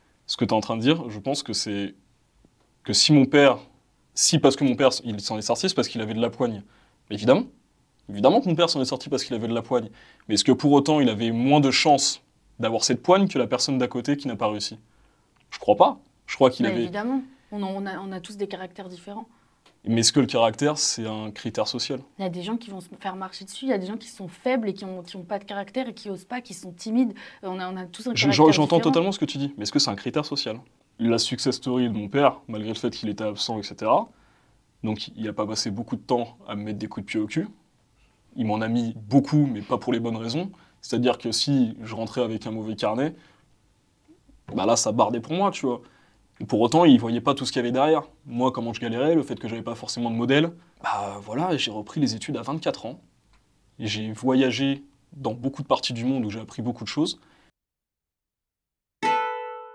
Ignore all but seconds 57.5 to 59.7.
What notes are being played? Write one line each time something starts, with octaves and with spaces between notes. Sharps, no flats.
A4 B4